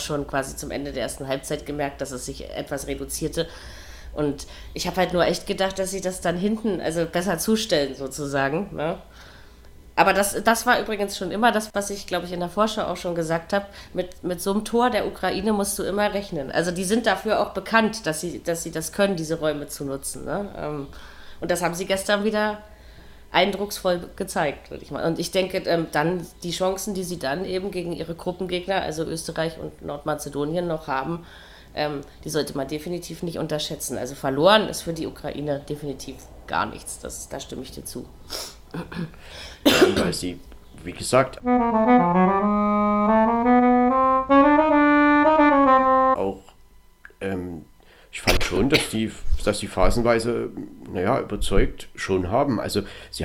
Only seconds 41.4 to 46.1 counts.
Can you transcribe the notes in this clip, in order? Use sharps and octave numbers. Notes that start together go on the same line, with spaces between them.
B3
A#3
A3
B3
F3
F#3
G3
G#3
A3
A#3
B3
B3
C4
C#4
D4
D#4
D4
D#4
D4
C#4
C4
C4